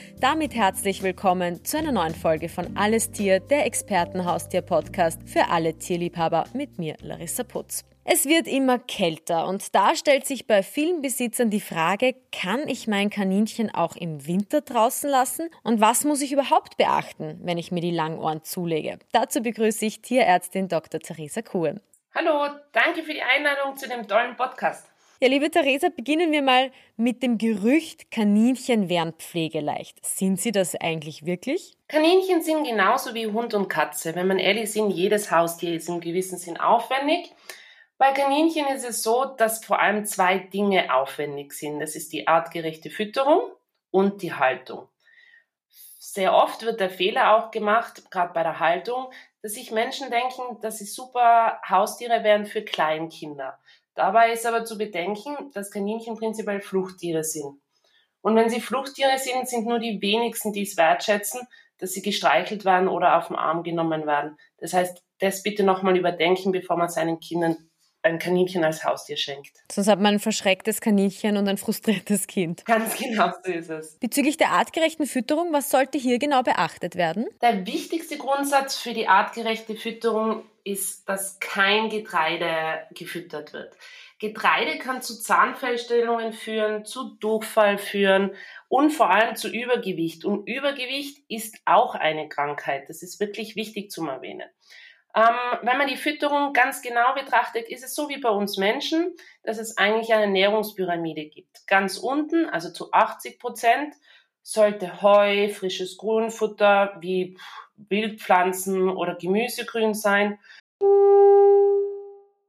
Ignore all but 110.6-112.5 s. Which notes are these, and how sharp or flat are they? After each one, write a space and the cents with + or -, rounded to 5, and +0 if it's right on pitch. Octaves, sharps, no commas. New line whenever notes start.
G4 +35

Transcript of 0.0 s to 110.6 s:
Damit herzlich willkommen zu einer neuen Folge von Alles Tier, der Expertenhaustier-Podcast für alle Tierliebhaber mit mir, Larissa Putz. Es wird immer kälter und da stellt sich bei vielen Besitzern die Frage, kann ich mein Kaninchen auch im Winter draußen lassen? Und was muss ich überhaupt beachten, wenn ich mir die Langohren zulege? Dazu begrüße ich Tierärztin Dr. Theresa Kuhn. Hallo, danke für die Einladung zu dem tollen Podcast. Ja, liebe Theresa, beginnen wir mal mit dem Gerücht, Kaninchen wären pflegeleicht. Sind sie das eigentlich wirklich? Kaninchen sind genauso wie Hund und Katze. Wenn man ehrlich ist, jedes Haustier ist im gewissen Sinn aufwendig. Bei Kaninchen ist es so, dass vor allem zwei Dinge aufwendig sind. Das ist die artgerechte Fütterung und die Haltung. Sehr oft wird der Fehler auch gemacht, gerade bei der Haltung, dass sich Menschen denken, dass sie super Haustiere wären für Kleinkinder. Dabei ist aber zu bedenken, dass Kaninchen prinzipiell Fluchttiere sind. Und wenn sie Fluchttiere sind, sind nur die wenigsten, die es wertschätzen, dass sie gestreichelt werden oder auf den Arm genommen werden. Das heißt, das bitte nochmal überdenken, bevor man seinen Kindern ein Kaninchen als Haustier schenkt. Sonst hat man ein verschrecktes Kaninchen und ein frustriertes Kind. Ganz genau so ist es. Bezüglich der artgerechten Fütterung, was sollte hier genau beachtet werden? Der wichtigste Grundsatz für die artgerechte Fütterung ist, dass kein Getreide gefüttert wird. Getreide kann zu Zahnfellstellungen führen, zu Durchfall führen und vor allem zu Übergewicht. Und Übergewicht ist auch eine Krankheit. Das ist wirklich wichtig zu erwähnen. Ähm, wenn man die Fütterung ganz genau betrachtet, ist es so wie bei uns Menschen, dass es eigentlich eine Ernährungspyramide gibt. Ganz unten, also zu 80 Prozent, sollte Heu, frisches Grünfutter wie Wildpflanzen oder Gemüsegrün sein.